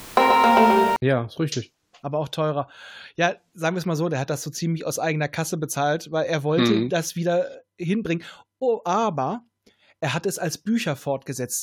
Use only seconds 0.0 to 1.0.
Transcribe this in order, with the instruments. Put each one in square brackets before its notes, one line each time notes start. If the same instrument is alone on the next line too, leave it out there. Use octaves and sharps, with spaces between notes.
[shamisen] C4 [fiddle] A#4
[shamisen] C4
A#3
A3
G3